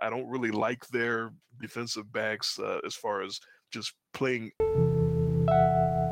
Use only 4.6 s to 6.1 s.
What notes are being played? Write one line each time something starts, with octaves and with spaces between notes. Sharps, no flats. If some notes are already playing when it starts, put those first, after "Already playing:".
Already playing: E2 A4
C3 E3
E2
C3 E3
E5
F#5